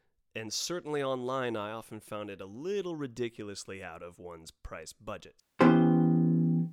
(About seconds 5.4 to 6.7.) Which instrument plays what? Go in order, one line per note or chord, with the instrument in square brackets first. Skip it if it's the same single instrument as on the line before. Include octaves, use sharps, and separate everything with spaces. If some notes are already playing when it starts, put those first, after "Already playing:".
[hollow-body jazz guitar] E3 B3 C#4 G4 C5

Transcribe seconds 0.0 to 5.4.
And certainly online, I often found it a little ridiculously out of one's price budget,